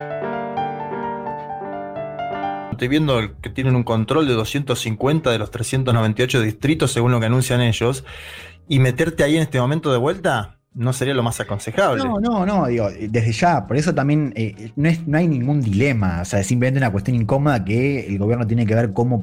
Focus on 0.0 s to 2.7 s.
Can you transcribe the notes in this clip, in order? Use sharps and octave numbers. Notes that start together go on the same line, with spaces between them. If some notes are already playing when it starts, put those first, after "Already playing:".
Already playing: D3 G5
E5
G3 A#3
F5
D3 G5
A5
G3 A#3
A#5
D3 A5
G5
G3 D4
F5
D3 E5
F5
G3 D4 F5
G5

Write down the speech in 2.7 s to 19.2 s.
estoy viendo que tienen un control de 250 de los 398 distritos según lo que anuncian ellos, y meterte ahí en este momento de vuelta no sería lo más aconsejable. No, no, no, digo, desde ya, por eso también eh, no, es, no hay ningún dilema, o sea, es simplemente una cuestión incómoda que el gobierno tiene que ver cómo